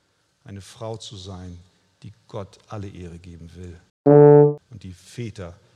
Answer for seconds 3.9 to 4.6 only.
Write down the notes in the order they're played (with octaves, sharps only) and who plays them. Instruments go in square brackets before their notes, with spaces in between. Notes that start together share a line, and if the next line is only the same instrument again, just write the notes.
[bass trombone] D3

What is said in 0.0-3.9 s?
eine Frau zu sein, die Gott alle Ehre geben will.